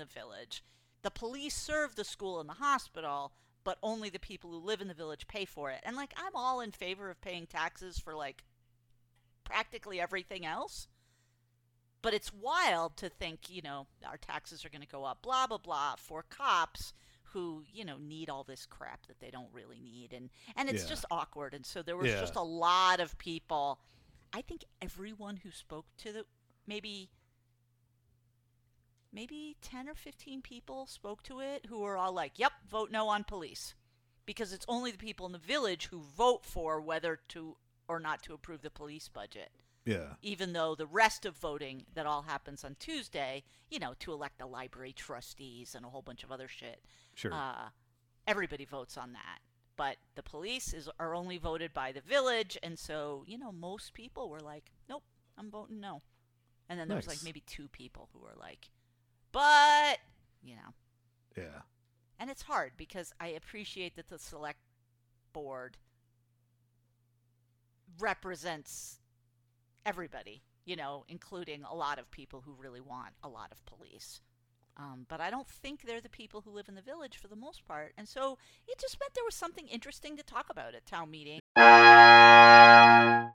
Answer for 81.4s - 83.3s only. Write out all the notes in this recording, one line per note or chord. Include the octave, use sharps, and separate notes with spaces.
A#2 G#5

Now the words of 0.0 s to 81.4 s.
the village, the police serve the school and the hospital, but only the people who live in the village pay for it. And like, I'm all in favor of paying taxes for like practically everything else. But it's wild to think, you know, our taxes are going to go up, blah, blah, blah, for cops who, you know, need all this crap that they don't really need. And, and it's Yeah. just awkward. And so there was Yeah. just a lot of people. I think everyone who spoke to the, maybe, maybe 10 or 15 people spoke to it who were all like, yep, vote no on police. Because it's only the people in the village who vote for whether to or not to approve the police budget Yeah. even though the rest of voting that all happens on Tuesday, you know, to elect the library trustees and a whole bunch of other shit. Sure. Uh, everybody votes on that. But the police is are only voted by the village, and so you know most people were like, "Nope, I'm voting no." And then there was like maybe two people who were like, "But," you know, yeah. and it's hard because I appreciate that the select board represents everybody, you know, including a lot of people who really want a lot of police. Um, but I don't think they're the people who live in the village for the most part. And so it just meant there was something interesting to talk about at town meeting,